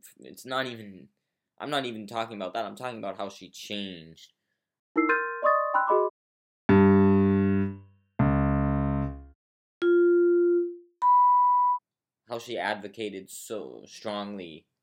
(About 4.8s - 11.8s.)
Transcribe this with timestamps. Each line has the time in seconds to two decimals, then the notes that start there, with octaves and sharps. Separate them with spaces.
4.96 D#4 E4 A#4 E6 C7
5.09 A#4 C6 F6 G6 A6 D#7
5.42 D5 D#5 C6 C#6 D#6 A6
5.74 G5 B5 C6 E6 F#6
5.87 F#4 G#4 D#5 B5 C6 D6
6.69 G2
8.19 C#2
9.82 F4
11.02 B5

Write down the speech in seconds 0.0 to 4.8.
it's not even I'm not even talking about that. I'm talking about how she changed,